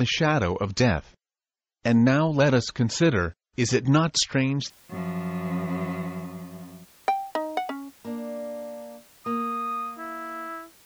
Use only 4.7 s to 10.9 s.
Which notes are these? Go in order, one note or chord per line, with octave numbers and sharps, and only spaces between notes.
F#2 F3
G5
D#4
F#5
C#4
A#3 D4
A#3 D#6
E4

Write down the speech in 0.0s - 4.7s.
the shadow of death. And now let us consider, is it not strange